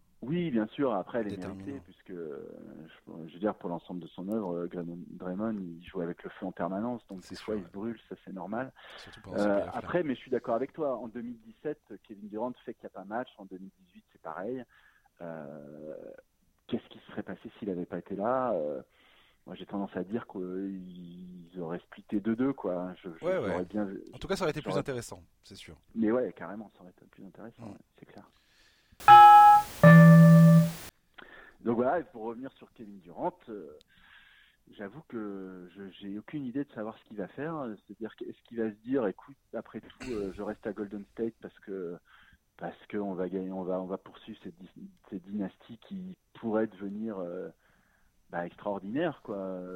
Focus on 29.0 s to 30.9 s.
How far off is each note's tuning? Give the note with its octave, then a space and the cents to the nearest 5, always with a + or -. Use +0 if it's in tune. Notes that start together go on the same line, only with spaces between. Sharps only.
G#5 +0 E6 -15
E3 +0 D5 +0